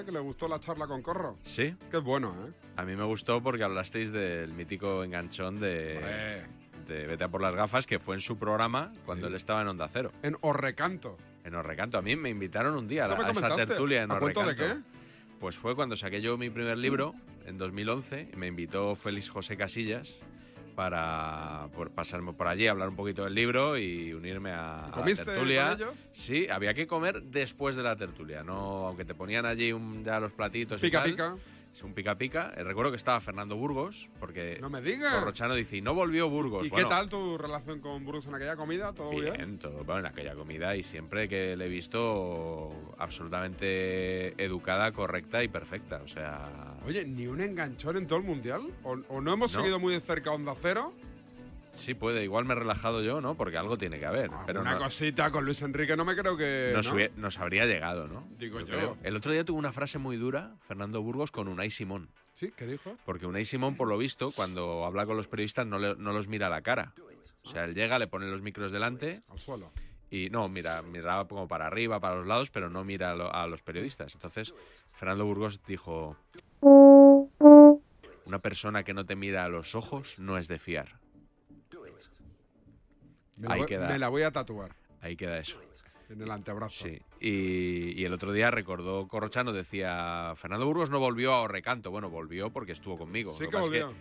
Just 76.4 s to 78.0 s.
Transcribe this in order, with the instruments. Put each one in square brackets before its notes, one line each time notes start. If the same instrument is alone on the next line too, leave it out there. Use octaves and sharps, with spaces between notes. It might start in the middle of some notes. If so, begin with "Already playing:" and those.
[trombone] C#4
D4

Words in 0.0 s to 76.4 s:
que le gustó la charla con Corro. ¿Sí? Qué bueno, ¿eh? A mí me gustó porque hablasteis del mítico enganchón de, de Vete a por las gafas, que fue en su programa cuando él estaba en Onda Cero. En Orrecanto. En Orrecanto. A mí me invitaron un día a, a esa tertulia en ¿A cuento de Orrecanto. Pues fue cuando saqué yo mi primer libro, en 2011, y me invitó Félix José Casillas para por pasarme por allí, hablar un poquito del libro y unirme a, a la ¿Comiste tertulia. con ellos? Sí, había que comer después de la tertulia, no aunque te ponían allí un, ya los platitos y Pica, tal. pica. Es un pica pica. Eh, Recuerdo que estaba Fernando Burgos, porque No me digas. Corrochano dice, y no volvió Burgos. ¿Y Bueno, qué tal tu relación con Bruce en aquella comida? ¿Todo bien? Bien, todo bueno, en aquella comida y siempre que le he visto absolutamente educada, correcta y perfecta. O sea, Oye, ¿ni un enganchón en todo el mundial? ¿O, o no hemos No. seguido muy de cerca Onda Cero? Sí puede. Igual me he relajado yo, ¿no? Porque algo tiene que haber. pero Una no, cosita con Luis Enrique no me creo que... nos, nos habría llegado, ¿no? Digo yo. El otro día tuvo una frase muy dura, Fernando Burgos, con Unai Simón. ¿Sí? ¿Qué dijo? Porque Unai Simón, por lo visto, cuando habla con los periodistas no, le- no los mira a la cara. O sea, él llega, le pone los micros delante Al suelo. y no, mira, miraba como para arriba, para los lados, pero no mira a, lo- a los periodistas. Entonces, Fernando Burgos dijo,